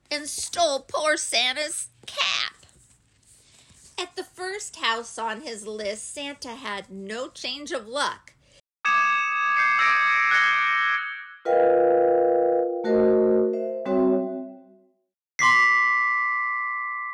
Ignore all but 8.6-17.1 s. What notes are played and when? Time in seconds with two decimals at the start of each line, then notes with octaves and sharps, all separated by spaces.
8.85 D6 D#6 G#6 C#7 E7 F7
9.56 G6 C7 C#7 E7
9.78 D6 E6 G#6 A#6 C#7 D7
10.31 F#6 G#6 A#6 C#7 G7
11.45 F4 A#4 B4 D#5 F5 G5
12.84 A3 F#4 A#4 C5 D#5
13.53 C5 E5
13.86 G3 C4 F#4 C#5 E5 G5
15.39 C6 D6 B6 C7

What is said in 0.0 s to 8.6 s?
and stole poor Santa's cap. At the first house on his list, Santa had no change of luck.